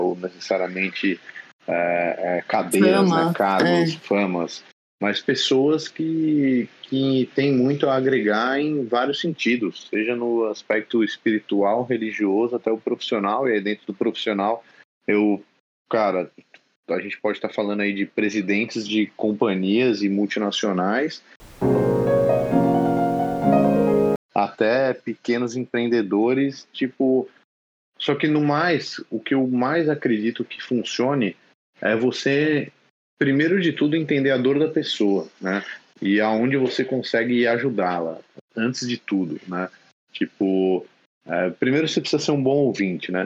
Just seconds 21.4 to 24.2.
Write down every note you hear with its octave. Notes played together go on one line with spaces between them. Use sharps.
C2 A#2 F#3 C4 D#4 G#4
C5
A#4
C#5
D#5
C3 F3 A#3 C#4 F5
F5
F#5
F5
F5
F#5
F2 D#3 G#3 C#4 F5
D#5
C5
A#4
G#4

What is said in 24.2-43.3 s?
até pequenos empreendedores, tipo. Só que no mais, o que eu mais acredito que funcione é você, primeiro de tudo, entender a dor da pessoa, né? e aonde você consegue ajudá-la, antes de tudo, né? Tipo, é, primeiro você precisa ser um bom ouvinte, né?